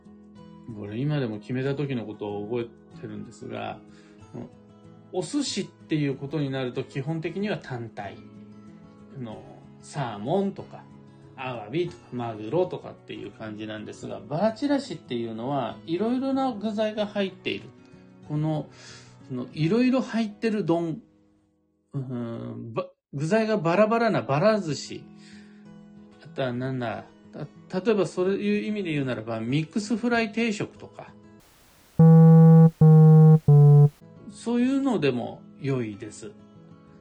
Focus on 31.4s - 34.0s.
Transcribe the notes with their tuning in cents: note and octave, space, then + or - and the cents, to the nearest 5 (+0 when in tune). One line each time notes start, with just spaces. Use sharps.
E3 -25
D#3 +15
D3 -20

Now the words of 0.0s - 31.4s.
これ今でも決めた時のことを覚えてるんですが、お寿司っていうことになると基本的には単体のサーモンとかアワビとかマグロとかっていう感じなんですが、バーチラシっていうのはいろいろな具材が入っている。この、そのいろいろ入ってる丼、具材がバラバラなバラ寿司。あとはなんだ、例えばそういう意味で言うならばミックスフライ定食とか、